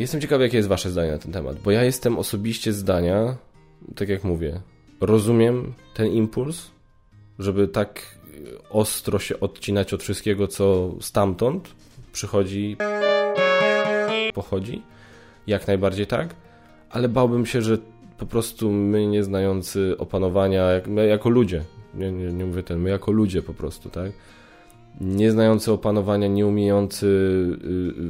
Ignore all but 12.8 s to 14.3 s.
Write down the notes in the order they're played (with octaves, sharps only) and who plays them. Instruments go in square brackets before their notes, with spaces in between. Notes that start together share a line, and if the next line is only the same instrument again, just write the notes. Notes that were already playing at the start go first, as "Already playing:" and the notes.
Already playing: [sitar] G#3
[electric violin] D5
[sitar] F#3 [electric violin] C#5
[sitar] G#3
G#3
A3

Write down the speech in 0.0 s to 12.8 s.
jestem ciekawy, jakie jest wasze zdanie na ten temat, bo ja jestem osobiście zdania, tak jak mówię, rozumiem ten impuls, żeby tak ostro się odcinać od wszystkiego, co stamtąd przychodzi,